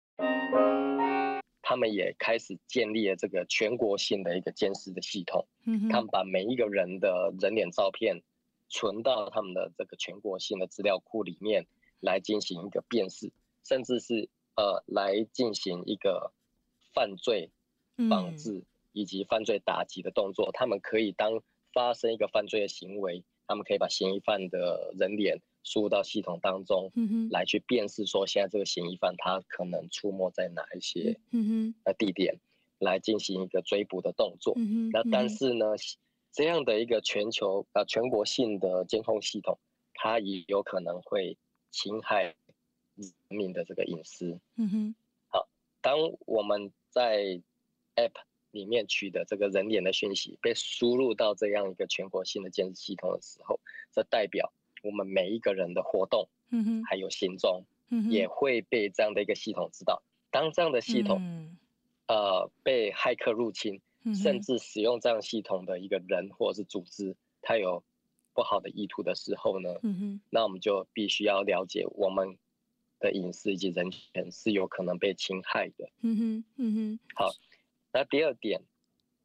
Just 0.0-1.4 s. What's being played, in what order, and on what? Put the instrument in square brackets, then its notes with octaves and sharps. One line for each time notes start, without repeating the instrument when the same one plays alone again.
[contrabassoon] F#2 [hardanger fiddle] C4 A#5 [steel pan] D#5
[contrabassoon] C#3 [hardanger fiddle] C#4 G4 [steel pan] C5 D#5
[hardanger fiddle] F#4 G4 [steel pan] A#5